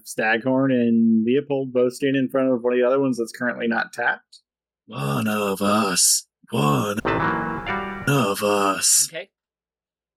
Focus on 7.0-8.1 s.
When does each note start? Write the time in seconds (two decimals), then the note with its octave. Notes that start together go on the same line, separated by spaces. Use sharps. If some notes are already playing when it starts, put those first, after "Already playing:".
7.05 A1 C3 D#3 C4 B4 A5
7.20 E3 F#3 A#3
7.67 G3 F#4 D5 F5